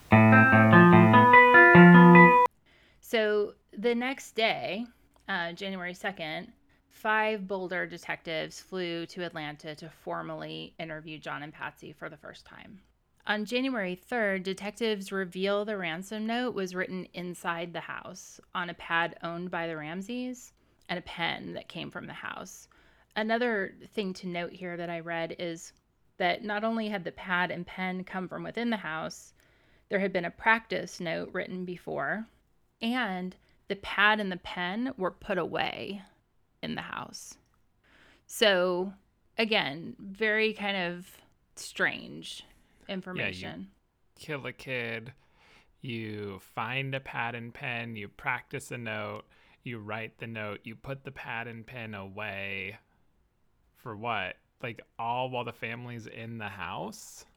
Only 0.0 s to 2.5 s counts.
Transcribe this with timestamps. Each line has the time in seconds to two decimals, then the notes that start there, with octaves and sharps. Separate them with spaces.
0.12 A2
0.32 C4
0.52 A2
0.73 F3
0.93 A2
1.13 B3
1.33 B4
1.54 F4
1.75 F3
1.94 B3
2.15 B4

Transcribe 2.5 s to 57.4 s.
So the next day, uh, January 2nd, five Boulder detectives flew to Atlanta to formally interview John and Patsy for the first time. On January 3rd, detectives reveal the ransom note was written inside the house on a pad owned by the Ramseys and a pen that came from the house. Another thing to note here that I read is that not only had the pad and pen come from within the house, there had been a practice note written before, and the pad and the pen were put away in the house. So, again, very kind of strange information. Yeah, kill a kid, you find a pad and pen, you practice a note, you write the note, you put the pad and pen away. For what? Like all while the family's in the house?